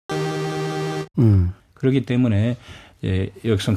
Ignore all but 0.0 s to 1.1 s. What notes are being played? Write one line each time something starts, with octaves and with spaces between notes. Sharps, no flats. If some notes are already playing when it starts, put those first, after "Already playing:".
D#3 G4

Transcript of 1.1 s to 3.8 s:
음. 그렇기 때문에 예, 여기선